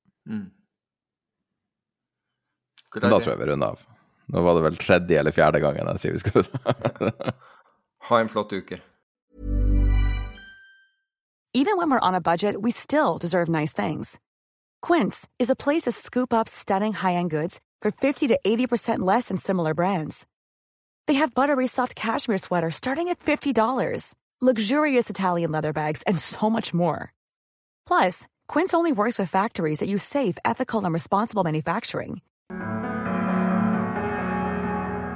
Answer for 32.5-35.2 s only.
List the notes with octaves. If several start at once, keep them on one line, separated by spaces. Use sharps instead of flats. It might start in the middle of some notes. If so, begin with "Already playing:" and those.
Already playing: D2 F#3
A2
B3
B1
F#3
A2
B2
E2
F#3
E1
B2
E2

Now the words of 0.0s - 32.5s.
Mm. Da tror jeg vi runder av. Nå var det vel tredje eller fjerde gangen jeg sier vi skal Ha en flott uke. Even when we're on a budget, we still deserve nice things. Quince is a place to scoop up stunning high-end goods for 50 to 80% less than similar brands. They have buttery soft cashmere sweaters starting at $50, luxurious Italian leather bags, and so much more. Plus, Quince only works with factories that use safe, ethical, and responsible manufacturing.